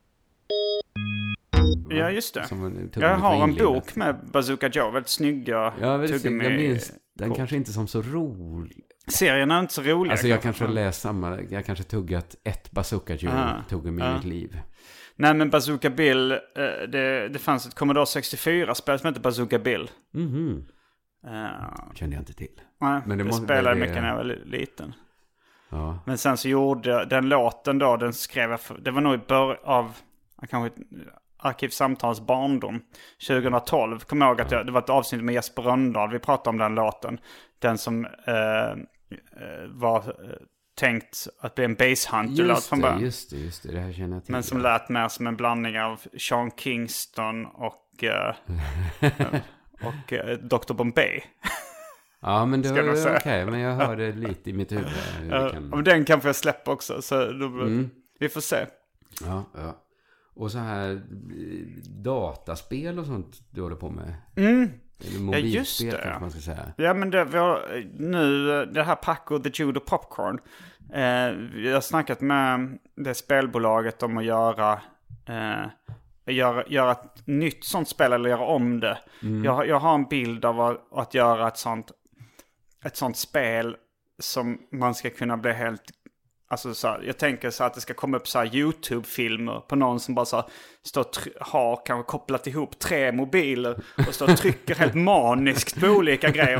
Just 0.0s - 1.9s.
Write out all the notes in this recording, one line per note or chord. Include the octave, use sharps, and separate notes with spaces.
G#4 D#5
G#2 G#3
B1 E2 D#4 A#4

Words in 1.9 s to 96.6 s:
va? Ja, just det. Tuggummi Jag har en bok med Bazooka Joe, väldigt snygga Ja, väldigt snygg. jag tuggummi. minns den kanske inte som så rolig. Serien är inte så rolig. Alltså jag kanske har läst samma, jag kanske tuggat ett Bazooka Joe Ah, tuggummi i mitt liv. Nej men Bazooka Bill, eh, det, det fanns ett Commodore 64-spel som hette Bazooka Bill. Mhm, Eh, kände jag inte till. nej, Men det det, spelade det- mycket när jag var li- liten. Ja, Men sen så gjorde den låten då, den skrev jag, för, det var nog i början av, kanske Arkivsamtals barndom. 2012, kom jag ihåg att jag, det var ett avsnitt med Jesper Rönndahl, vi pratade om den låten. Den som eh, eh, var eh, tänkt att bli en basshunter-låt just från början. just det, just det. Det här känner jag till. Men som lät mer som en blandning av Sean Kingston och, eh, och eh, Dr. Bombay. Ja, men det jag var okej. men jag hörde lite i mitt huvud. Uh, kan... men den kanske jag släpper också, så då, Mm. vi får se. Ja, ja. Och så här dataspel och sånt du håller på med. Mm. Eller Ja, just det, kanske ja. man ska säga. Ja men det, vi har, nu, det här Paco the Judo Popcorn. Eh, vi har snackat med det spelbolaget om att göra, eh, göra, göra ett nytt sånt spel eller göra om det. Jag, har- jag har en bild av att, att göra ett sånt, ett sånt spel som man ska kunna bli helt Alltså så här, jag tänker så att det ska komma upp så här YouTube-filmer på någon som bara så här, står har kanske kopplat ihop tre mobiler och står och trycker helt maniskt på olika grejer.